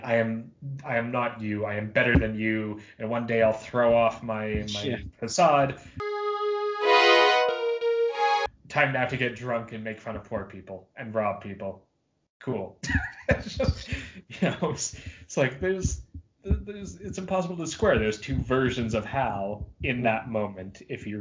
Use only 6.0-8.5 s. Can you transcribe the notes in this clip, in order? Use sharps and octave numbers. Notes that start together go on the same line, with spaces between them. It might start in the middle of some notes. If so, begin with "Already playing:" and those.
Already playing: G#4
F4 B4 D#5 F#5
A#4
A#4
G#4 A#4 C#5 G#5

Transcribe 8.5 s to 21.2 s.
Time now to get drunk and make fun of poor people and rob people. Cool. it's just, you know, it's, it's like there's there's, it's impossible to square. There's two versions of Hal in that moment if you